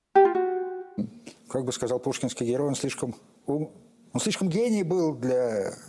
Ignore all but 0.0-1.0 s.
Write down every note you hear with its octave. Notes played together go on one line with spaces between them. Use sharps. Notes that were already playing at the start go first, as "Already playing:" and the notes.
G4
F4
F#4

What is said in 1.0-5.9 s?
как бы сказал пушкинский герой, он слишком, ум, он слишком гений был для